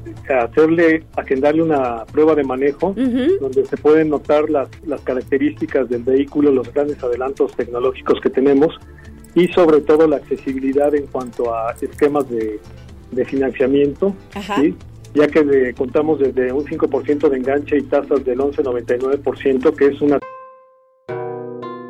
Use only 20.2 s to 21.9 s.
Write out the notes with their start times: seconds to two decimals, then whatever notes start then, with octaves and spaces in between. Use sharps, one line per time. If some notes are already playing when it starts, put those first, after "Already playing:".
20.22 C5
21.09 B2 D#3 B3
21.62 F4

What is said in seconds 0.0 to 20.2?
hacerle, agendarle una prueba de manejo donde se pueden notar las, las características del vehículo, los grandes adelantos tecnológicos que tenemos y sobre todo la accesibilidad en cuanto a esquemas de, de financiamiento. ¿sí? Ya que contamos desde un 5% de enganche y tasas del 11,99%, que es una